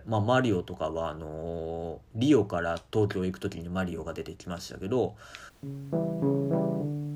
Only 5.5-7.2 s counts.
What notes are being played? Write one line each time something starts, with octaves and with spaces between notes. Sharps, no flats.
C#3
E3 G3
C#3
E3 G3
D3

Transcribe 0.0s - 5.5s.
まあマリオとかはあのー、リオから東京行く時にマリオが出てきましたけど